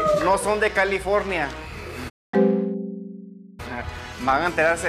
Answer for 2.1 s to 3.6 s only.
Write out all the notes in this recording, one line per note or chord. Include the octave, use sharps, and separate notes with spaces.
F#3 G#3 C4 G4 B4 C5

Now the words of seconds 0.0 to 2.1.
no son de California.